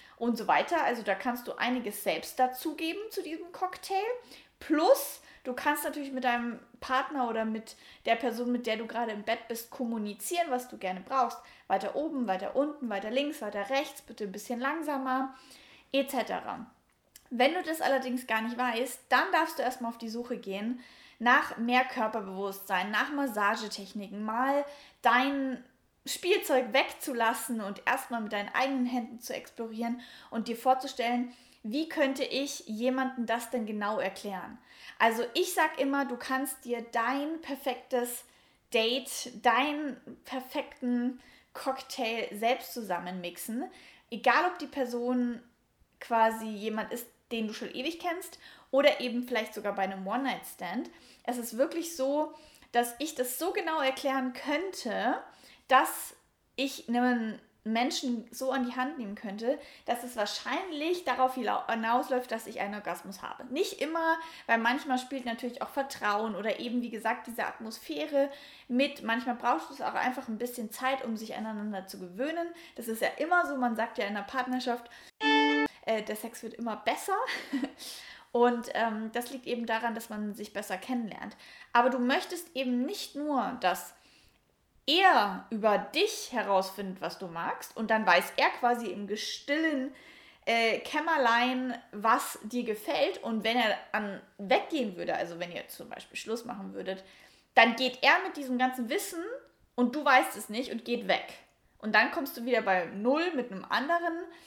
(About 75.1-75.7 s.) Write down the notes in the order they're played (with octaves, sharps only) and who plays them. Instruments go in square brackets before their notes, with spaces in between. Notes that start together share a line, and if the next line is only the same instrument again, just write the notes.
[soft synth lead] D4 [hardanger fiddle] A4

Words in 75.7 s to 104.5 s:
äh, der Sex wird immer besser. Und ähm, das liegt eben daran, dass man sich besser kennenlernt. Aber du möchtest eben nicht nur, dass er über dich herausfindet, was du magst, und dann weiß er quasi im gestillen äh, Kämmerlein, was dir gefällt. Und wenn er an weggehen würde, also wenn ihr zum Beispiel Schluss machen würdet, dann geht er mit diesem ganzen Wissen und du weißt es nicht und geht weg. Und dann kommst du wieder bei Null mit einem anderen